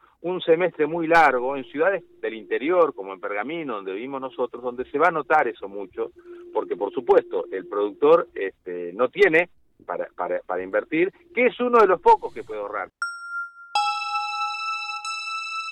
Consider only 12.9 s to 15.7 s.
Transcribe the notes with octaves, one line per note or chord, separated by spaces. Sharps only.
F6
G#5 E6
E6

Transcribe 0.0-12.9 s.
un semestre muy largo en ciudades del interior, como en Pergamino, donde vivimos nosotros, donde se va a notar eso mucho, porque por supuesto el productor este, no tiene para, para, para invertir, que es uno de los pocos que puede ahorrar.